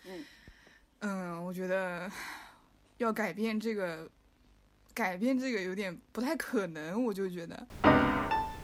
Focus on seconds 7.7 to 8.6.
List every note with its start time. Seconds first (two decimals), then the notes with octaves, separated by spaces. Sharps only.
7.84 C#2 F#2 C3 B3 D4 D#5
8.31 A5